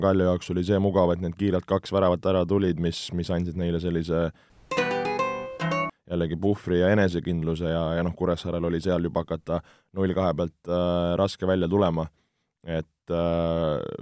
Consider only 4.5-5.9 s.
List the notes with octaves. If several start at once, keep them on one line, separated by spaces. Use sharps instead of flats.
C5
E2 B2 G3 B3 B4
G4
G#4
C5
G2 E3 C5
C#5